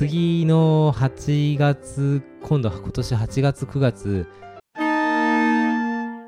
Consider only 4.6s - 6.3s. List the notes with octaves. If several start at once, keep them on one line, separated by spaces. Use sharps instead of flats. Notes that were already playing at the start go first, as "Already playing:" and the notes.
A#3 D#4 A5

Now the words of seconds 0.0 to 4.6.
次の8月、今度は今年8月、9月、